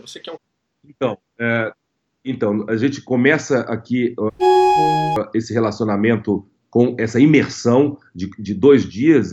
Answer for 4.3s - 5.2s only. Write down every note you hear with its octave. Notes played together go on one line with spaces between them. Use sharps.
F#4 G#5
D#3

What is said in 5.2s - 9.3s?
esse relacionamento com essa imersão de, de, dois dias.